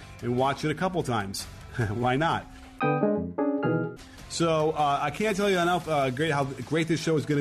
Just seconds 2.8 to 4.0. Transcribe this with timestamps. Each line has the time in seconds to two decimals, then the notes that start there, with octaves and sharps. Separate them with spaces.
2.81 D3 B3 G5 D#6
3.01 G#3 D4
3.17 F2
3.38 C#4 D4 G#4
3.63 B2 D#3 E3 G#4 F6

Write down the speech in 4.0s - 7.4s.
So uh, I can't tell you enough uh, great how great this show is going